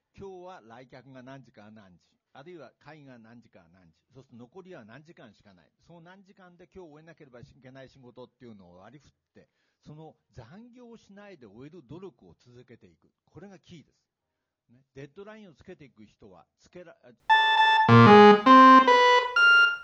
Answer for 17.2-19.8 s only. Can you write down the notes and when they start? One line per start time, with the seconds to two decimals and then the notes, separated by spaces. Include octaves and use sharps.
17.30 A5
17.57 A5
17.88 A#2
18.06 G#3
18.46 C4
18.87 B4
19.36 F6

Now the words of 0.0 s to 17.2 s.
今日は来客が何時から何時、あるいは会が何時から何時、そうすると残りは何時間しかない。その何時間で今日終えなければいけない仕事っていうのを割り振って、その残業しないで終える努力を続けていく。これがキーです。ね、デッドラインをつけていく人は、つけら、